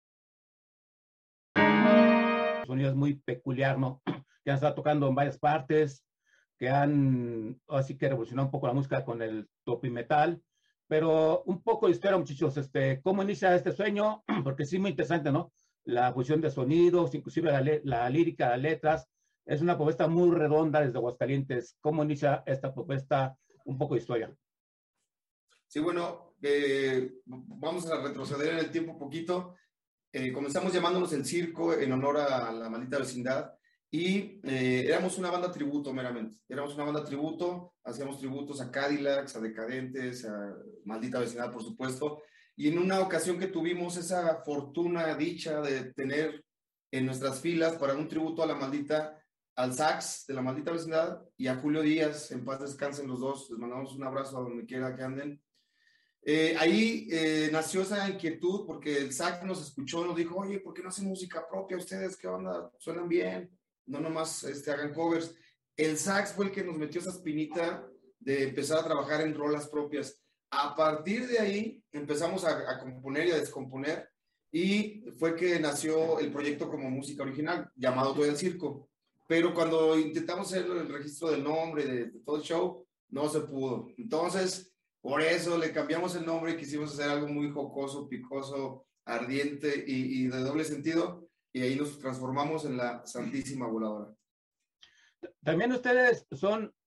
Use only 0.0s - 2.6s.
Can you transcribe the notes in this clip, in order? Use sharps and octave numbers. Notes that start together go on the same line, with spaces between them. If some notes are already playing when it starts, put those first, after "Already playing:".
D3 G#3 D#4
A#3 D#5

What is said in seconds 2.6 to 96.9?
sonido es muy peculiar, ¿no? Que han estado tocando en varias partes, que han, así que revolucionado un poco la música con el topi metal, pero un poco de historia, muchachos, este, ¿cómo inicia este sueño? Porque sí, muy interesante, ¿no? La fusión de sonidos, inclusive la, la lírica, las letras, es una propuesta muy redonda desde Aguascalientes. ¿Cómo inicia esta propuesta? Un poco de historia. Sí, bueno, eh, vamos a retroceder en el tiempo un poquito. Eh, comenzamos llamándonos El Circo en honor a la maldita vecindad y eh, éramos una banda tributo meramente. Éramos una banda tributo, hacíamos tributos a Cadillacs, a Decadentes, a Maldita Vecindad, por supuesto. Y en una ocasión que tuvimos esa fortuna, dicha de tener en nuestras filas para un tributo a la maldita, al sax de la maldita vecindad y a Julio Díaz, en paz descansen los dos, les mandamos un abrazo a donde quiera que anden. Eh, ahí eh, nació esa inquietud porque el SAC nos escuchó, nos dijo, oye, ¿por qué no hacen música propia ustedes? ¿Qué onda? Suenan bien, no nomás este, hagan covers. El sax fue el que nos metió esa espinita de empezar a trabajar en rolas propias. A partir de ahí empezamos a, a componer y a descomponer y fue que nació el proyecto como música original, llamado Todo el Circo. Pero cuando intentamos hacer el registro del nombre, de, todo el show, no se pudo. Entonces, por eso le cambiamos el nombre y quisimos hacer algo muy jocoso, picoso, ardiente y, y de doble sentido. Y ahí nos transformamos en la Santísima Voladora. También ustedes son